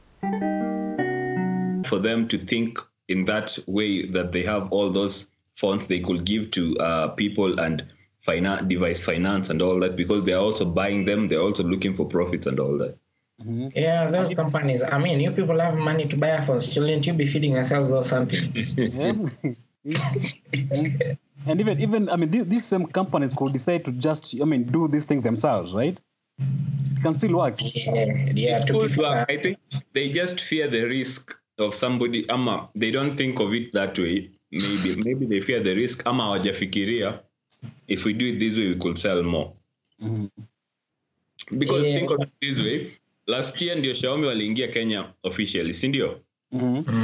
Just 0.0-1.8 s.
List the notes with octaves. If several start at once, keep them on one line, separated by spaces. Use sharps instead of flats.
G3 G4
A4
D#4 G4
A#3
C3 D4 F#4
F#3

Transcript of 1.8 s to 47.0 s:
for them to think in that way that they have all those phones they could give to uh, people and finance, device finance, and all that because they're also buying them. They're also looking for profits and all that. Yeah, those companies. I mean, you people have money to buy iPhones. Shouldn't you be feeding yourselves or something? Yeah. and even even I mean these, these same companies could decide to just I mean do these things themselves, right? It can still work. yeah, yeah. It To be could work. I think they just fear the risk of somebody. Ama, they don't think of it that way. Maybe maybe they fear the risk. Ama hawajafikiria if we do it this way, we could sell more. Because Yeah. think of it this way. Last year ndio Xiaomi waliingia Kenya officially, si ndio? Mhm.